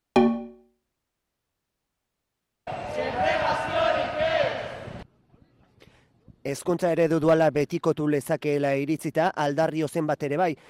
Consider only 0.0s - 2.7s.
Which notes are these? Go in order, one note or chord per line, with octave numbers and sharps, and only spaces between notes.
G1 A#3 F#4 D5 G5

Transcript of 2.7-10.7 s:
Ezkuntza eredu duala betikotu lezakeela iritzita aldarri ozen bat ere bai,